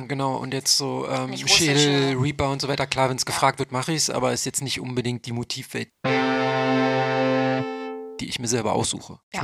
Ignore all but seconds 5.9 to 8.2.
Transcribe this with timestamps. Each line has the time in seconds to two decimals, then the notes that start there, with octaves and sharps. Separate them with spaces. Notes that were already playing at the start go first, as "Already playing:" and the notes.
6.05 C3 C4 A4